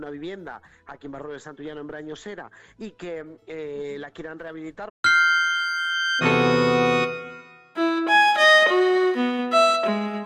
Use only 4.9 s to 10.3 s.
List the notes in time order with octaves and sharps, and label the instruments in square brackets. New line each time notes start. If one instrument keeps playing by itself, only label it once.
[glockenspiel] F6 C7 [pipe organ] G6
[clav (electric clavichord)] E2 C3 A4 [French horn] B3 [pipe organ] F#4 D#6
[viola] E4
G#5
D#5
F#4
B3
E5
G#3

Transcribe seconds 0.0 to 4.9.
una vivienda aquí en Barruelo de Santullano, en Brañosera, y que eh, la quieran rehabilitar,